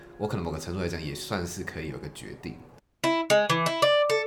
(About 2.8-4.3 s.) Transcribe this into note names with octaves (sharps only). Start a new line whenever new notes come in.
E4
G#3
E3
E4
D5
A4